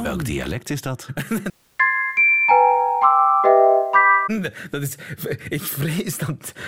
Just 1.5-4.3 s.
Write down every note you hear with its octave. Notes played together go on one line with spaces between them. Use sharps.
C6 G#6 A6 C7
D7
B4 G5 G#5 A#5
G5 C6 D6 E6
G4 B4 D#5 E5 G5
B5 D6 G6 B6